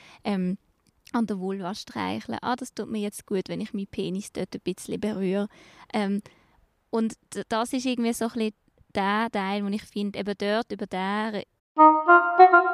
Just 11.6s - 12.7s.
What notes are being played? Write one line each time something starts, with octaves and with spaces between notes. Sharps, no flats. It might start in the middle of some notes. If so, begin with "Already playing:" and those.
D#4
F4
F#4
F4